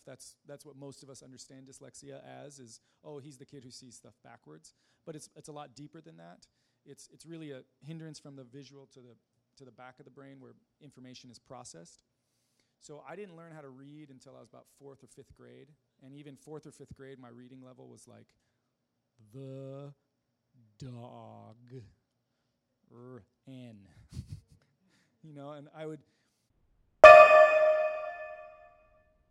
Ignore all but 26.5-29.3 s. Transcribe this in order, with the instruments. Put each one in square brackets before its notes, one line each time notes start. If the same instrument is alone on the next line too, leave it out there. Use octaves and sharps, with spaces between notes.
[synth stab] D#5 F5 D6 A6 D#7